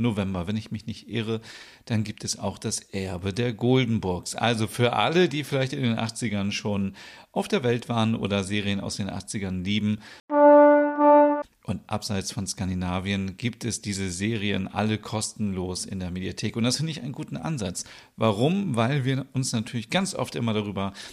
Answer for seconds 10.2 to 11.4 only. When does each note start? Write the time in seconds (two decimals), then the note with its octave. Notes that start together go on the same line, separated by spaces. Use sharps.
10.31 D4
10.98 D4